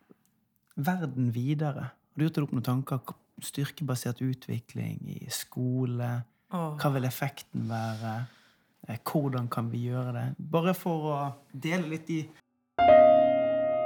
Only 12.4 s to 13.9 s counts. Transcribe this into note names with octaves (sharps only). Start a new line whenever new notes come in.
F5
D#5